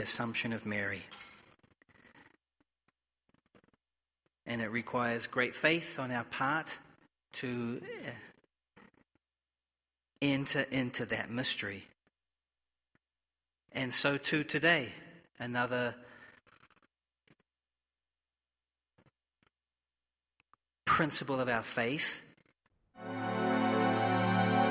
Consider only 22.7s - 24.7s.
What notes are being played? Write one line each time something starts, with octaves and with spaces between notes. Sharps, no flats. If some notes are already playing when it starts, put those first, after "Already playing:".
A2 F#3 A3 C4 F#5
G5